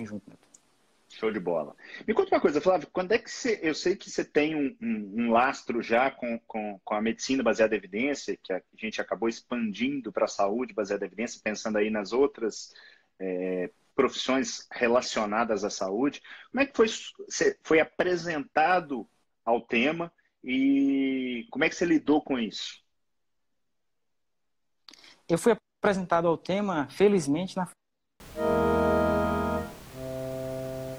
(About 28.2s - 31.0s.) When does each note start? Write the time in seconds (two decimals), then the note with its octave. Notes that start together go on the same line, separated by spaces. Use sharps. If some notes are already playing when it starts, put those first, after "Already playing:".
28.37 E2 G#3 A#3 E4 A#4 D#5
29.87 C3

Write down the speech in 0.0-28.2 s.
tem junto. Show de bola. Me conta uma coisa, Flávio, quando é que você. Eu sei que você tem um, um, um lastro já com, com, com, a medicina baseada em evidência, que a gente acabou expandindo para a saúde baseada em evidência, pensando aí nas outras é, profissões relacionadas à saúde. Como é que foi, você foi apresentado ao tema e como é que você lidou com isso? Eu fui apresentado ao tema, felizmente, na